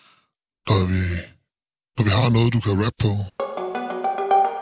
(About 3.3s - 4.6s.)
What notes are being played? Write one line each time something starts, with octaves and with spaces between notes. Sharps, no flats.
C#5
F#3
B3
F#3
G5
G4
G5
A#4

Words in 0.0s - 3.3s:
når, vi, når vi har noget, du kan rap på,